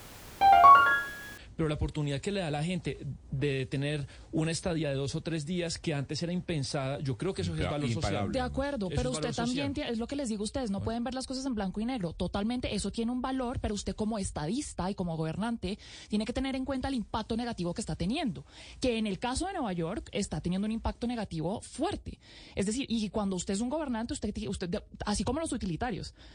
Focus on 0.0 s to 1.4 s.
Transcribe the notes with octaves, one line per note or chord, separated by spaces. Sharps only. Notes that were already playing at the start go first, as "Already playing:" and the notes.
G5
F5
C#6
F6
G#6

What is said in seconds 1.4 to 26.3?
pero la oportunidad que le da a la gente de tener una estadía de dos o tres días que antes era impensada, yo creo que eso es valor social. De acuerdo, Eso pero usted también tiene, es lo que les digo a ustedes, no pueden ver las cosas en blanco y negro. Totalmente, eso tiene un valor, pero usted como estadista y como gobernante tiene que tener en cuenta el impacto negativo que está teniendo, que en el caso de Nueva York está teniendo un impacto negativo fuerte. Es decir, y cuando usted es un gobernante, usted, usted así como los utilitarios,